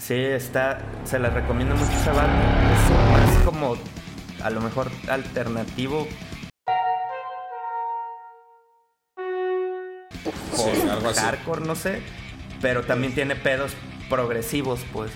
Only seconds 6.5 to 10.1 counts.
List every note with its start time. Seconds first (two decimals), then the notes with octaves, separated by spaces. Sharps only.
6.68 A#4 F#5
7.10 C5
7.51 A#4
9.18 F#4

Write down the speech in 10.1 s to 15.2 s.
Sí, así. hardcore, no sé. Pero también tiene pedos progresivos, pues.